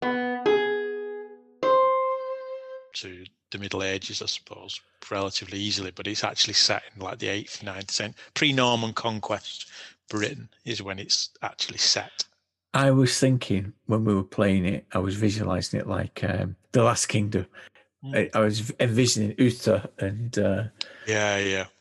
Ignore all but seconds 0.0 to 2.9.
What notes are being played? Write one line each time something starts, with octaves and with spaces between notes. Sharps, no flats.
B3
G#4
C5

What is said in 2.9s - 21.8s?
to the Middle Ages I suppose relatively easily but it's actually set in like the 8th 9th century pre-Norman conquest Britain is when it's actually set I was thinking when we were playing it, I was visualizing it like um, The Last Kingdom. I, I was envisioning Uhtred and uh, Yeah, yeah,